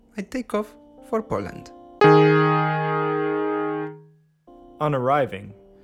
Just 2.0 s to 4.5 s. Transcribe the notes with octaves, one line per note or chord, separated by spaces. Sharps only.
D#3 G#4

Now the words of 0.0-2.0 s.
I take off for Poland.